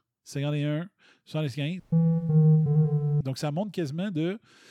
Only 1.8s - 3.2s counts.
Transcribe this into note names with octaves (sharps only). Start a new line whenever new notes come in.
E3
D#3
D3
D#3
D3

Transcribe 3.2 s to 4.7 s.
Donc, ça monte quasiment de...